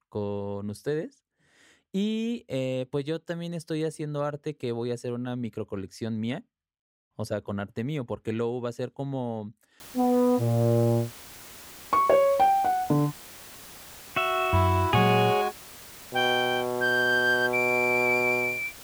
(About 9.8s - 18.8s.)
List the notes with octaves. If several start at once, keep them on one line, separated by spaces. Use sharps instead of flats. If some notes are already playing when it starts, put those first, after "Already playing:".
B3
A#2
C#6
C#5
G5
F#5
D3
F#4 E5
F#2 E4
A#2 F#3 G#3 F#4 G#4 C#5 G#5
B2 G5
G6
D7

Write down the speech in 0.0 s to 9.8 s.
con ustedes. Y eh, pues yo también estoy haciendo arte que voy a hacer una micro colección mía, o sea, con arte mío, porque Low va a ser como